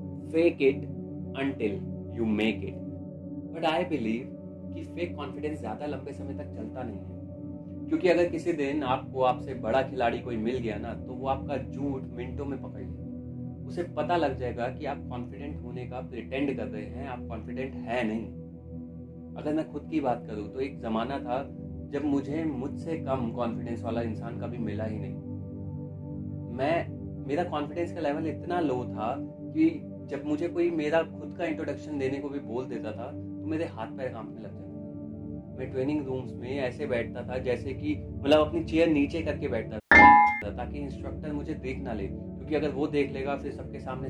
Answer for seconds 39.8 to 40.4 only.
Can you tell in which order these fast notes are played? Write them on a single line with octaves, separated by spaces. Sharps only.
A6 C7 G#5 B5